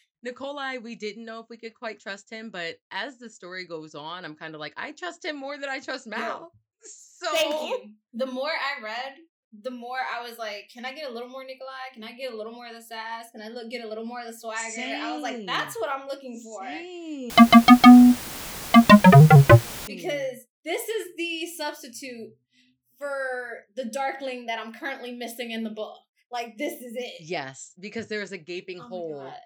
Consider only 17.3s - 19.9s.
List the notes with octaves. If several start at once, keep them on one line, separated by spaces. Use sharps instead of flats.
A#3
A#3
B3
B3
A#3
G#3
F#3
C#3
D#3
D#3
C#3
A#2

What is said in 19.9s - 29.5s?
Because this is the substitute for the darkling that I'm currently missing in the book. Like this is it. Yes, because there's a gaping Oh hole God.